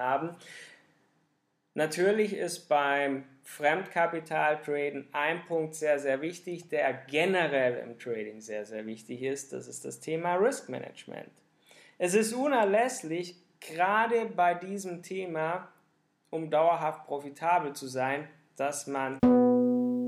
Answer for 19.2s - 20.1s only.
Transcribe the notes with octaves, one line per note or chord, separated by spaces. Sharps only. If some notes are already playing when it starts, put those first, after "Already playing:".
B3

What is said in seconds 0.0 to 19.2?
haben. Natürlich ist beim Fremdkapital-Traden ein Punkt sehr, sehr wichtig, der generell im Trading sehr, sehr wichtig ist. Das ist das Thema Risk Management. Es ist unerlässlich, gerade bei diesem Thema um dauerhaft profitabel zu sein, dass man